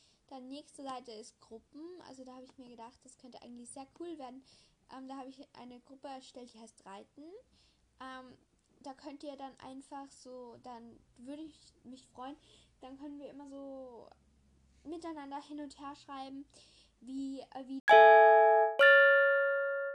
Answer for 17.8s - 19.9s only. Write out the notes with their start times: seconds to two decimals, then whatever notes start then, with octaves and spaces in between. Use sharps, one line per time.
17.88 A4 E5 G#5 G#6
18.79 C#5 F6 A6